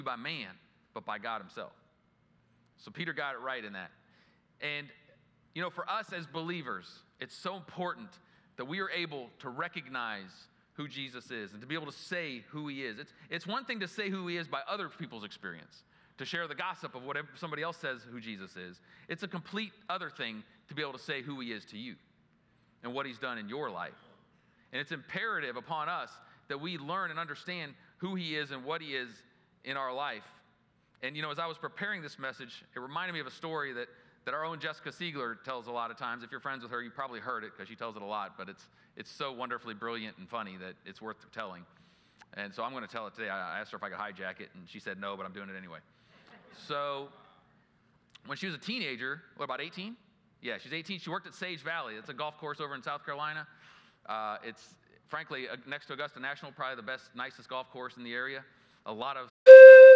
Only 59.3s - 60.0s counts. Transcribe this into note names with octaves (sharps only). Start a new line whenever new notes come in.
C5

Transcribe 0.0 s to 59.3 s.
you by man, but by God himself. So Peter got it right in that. And, you know, for us as believers, it's so important that we are able to recognize who Jesus is and to be able to say who he is. It's, it's one thing to say who he is by other people's experience to share the gossip of whatever somebody else says who Jesus is. It's a complete other thing to be able to say who he is to you and what he's done in your life. And it's imperative upon us that we learn and understand who he is and what he is in our life. And you know, as I was preparing this message, it reminded me of a story that, that our own Jessica Siegler tells a lot of times. If you're friends with her, you probably heard it because she tells it a lot, but it's, it's so wonderfully brilliant and funny that it's worth telling. And so I'm going to tell it today. I asked her if I could hijack it, and she said no, but I'm doing it anyway. So when she was a teenager, what, about 18? Yeah, she's 18. She worked at Sage Valley. It's a golf course over in South Carolina. Uh, it's, frankly, uh, next to Augusta National, probably the best, nicest golf course in the area. A lot of